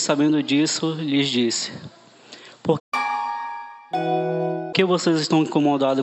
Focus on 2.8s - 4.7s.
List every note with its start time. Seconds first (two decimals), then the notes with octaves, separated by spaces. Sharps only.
2.93 G#5 A#5 D6
3.93 E3 F#4 D#5 F#5